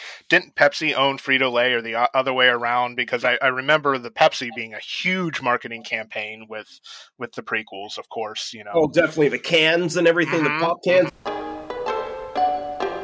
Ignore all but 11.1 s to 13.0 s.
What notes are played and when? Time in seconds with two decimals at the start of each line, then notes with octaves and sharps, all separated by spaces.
11.26 D#3 G#4 B5
11.70 B4
11.86 A4 C5 A5
12.35 D4 F#5
12.80 F3 G4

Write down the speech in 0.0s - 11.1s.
didn't Pepsi own Frito Lay or the other way around? Because I, I remember the Pepsi being a huge marketing campaign with with the prequels, of course. You know, Oh, definitely the cans and everything. Mhm, The pop cans, mhm.